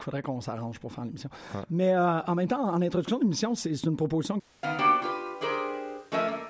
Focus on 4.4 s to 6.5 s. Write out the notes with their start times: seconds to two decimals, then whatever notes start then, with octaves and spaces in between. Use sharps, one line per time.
4.63 D#3 B3 F5
4.79 A#3 D4 F#4 G4 C5 G5
5.02 F4 G4 B4
5.41 D4 G4 G#4 A#4 C5
6.12 F3 A3 C#4 A#4 D#5 E5
6.28 A#3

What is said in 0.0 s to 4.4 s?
qu'il faudrait qu'on s'arrange pour faire l'émission. Mais euh, en même temps, en introduction de l'émission, c'est une proposition